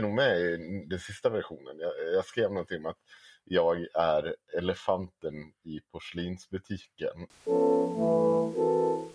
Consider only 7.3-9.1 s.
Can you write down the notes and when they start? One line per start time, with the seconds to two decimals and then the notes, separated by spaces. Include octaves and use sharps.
7.47 F3 B3 C#4 A4
7.95 G2 E3 A3
8.54 E3 C4 F#4 A4 A#4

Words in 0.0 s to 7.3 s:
nog med i den sista versionen. Jag, jag skrev någonting om att jag är elefanten i porslinsbutiken